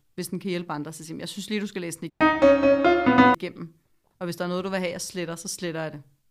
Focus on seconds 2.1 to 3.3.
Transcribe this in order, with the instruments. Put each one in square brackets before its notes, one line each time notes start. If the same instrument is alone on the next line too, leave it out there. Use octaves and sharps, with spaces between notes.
[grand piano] D#4
C#4
C#4
F4
B3
B3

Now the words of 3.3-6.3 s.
igennem. Og hvis der er noget, du vil have, jeg sletter, så sletter jeg det.